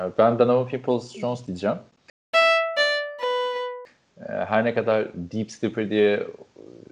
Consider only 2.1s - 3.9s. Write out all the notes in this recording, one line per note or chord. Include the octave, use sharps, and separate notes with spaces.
E5
D5
B4